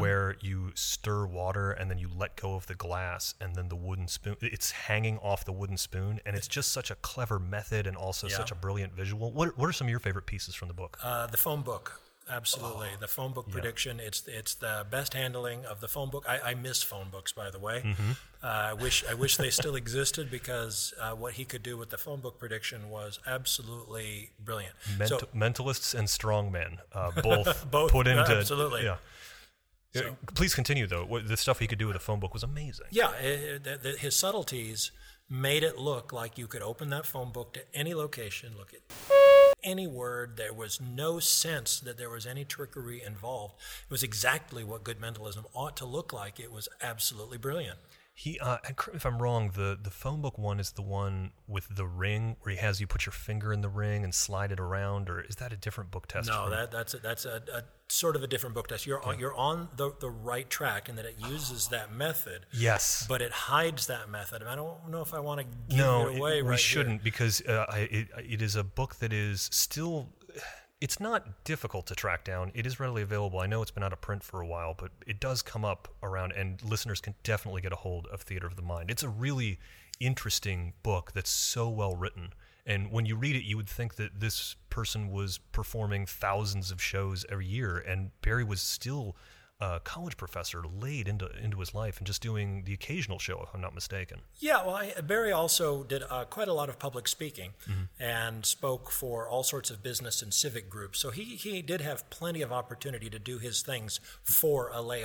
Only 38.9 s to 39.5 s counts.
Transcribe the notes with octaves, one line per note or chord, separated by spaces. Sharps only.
C#5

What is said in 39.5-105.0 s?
any word. There was no sense that there was any trickery involved. It was exactly what good mentalism ought to look like. It was absolutely brilliant. He, uh, and correct me if I'm wrong, the, the phone book one is the one with the ring where he has you put your finger in the ring and slide it around, or is that a different book test? No, that, that's a, that's a, a sort of a different book test. You're on, you're on the, the right track in that it uses that method, yes. but it hides that method. I don't know if I want to give no, it it- away. we shouldn't because uh, I, it, it is a book that is still. It's not difficult to track down. It is readily available. I know it's been out of print for a while, but it does come up around, and listeners can definitely get a hold of Theater of the Mind. It's a really interesting book that's so well written. And when you read it, you would think that this person was performing thousands of shows every year, and Barry was still a college professor laid into into his life and just doing the occasional show, if I'm not mistaken. Yeah, well, I, Barry also did uh, quite a lot of public speaking Mm-hmm. and spoke for all sorts of business and civic groups. So he, he did have plenty of opportunity to do his things for a lay